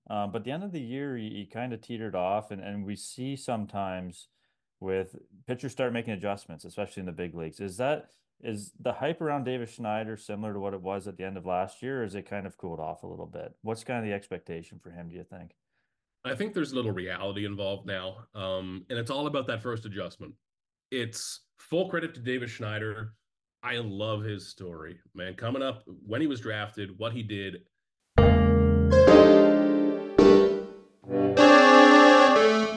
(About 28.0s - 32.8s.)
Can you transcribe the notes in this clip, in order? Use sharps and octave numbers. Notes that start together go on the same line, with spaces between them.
E2 C#3 G#3 A#3
C5 C6 G#6
F3 G#3 D4 D#4 G4 A4 C#5
G3 A3 D4 G4 A#4 B4
G2 B2
C4 D4 G#4 C#5 D5
A3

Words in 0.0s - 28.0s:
Um, but the end of the year, he, he kind of teetered off, and, and we see sometimes with pitchers start making adjustments, especially in the big leagues. Is that is the hype around Davis Schneider similar to what it was at the end of last year, or is it kind of cooled off a little bit? What's kind of the expectation for him, do you think? I think there's a little reality involved now, um, and it's all about that first adjustment. It's full credit to Davis Schneider. I love his story, man. Coming up when he was drafted, what he did.